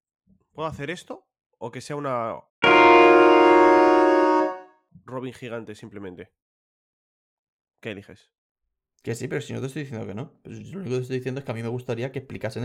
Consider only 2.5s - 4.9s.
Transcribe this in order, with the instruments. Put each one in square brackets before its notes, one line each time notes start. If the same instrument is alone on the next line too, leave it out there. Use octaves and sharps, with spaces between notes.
[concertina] D#4 F#4 C#5 [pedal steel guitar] F4 A#4